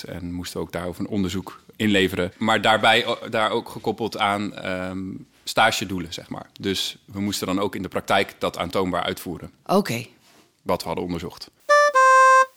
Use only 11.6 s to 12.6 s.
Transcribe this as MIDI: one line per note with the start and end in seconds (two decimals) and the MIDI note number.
11.70 11.88 74
11.95 12.42 72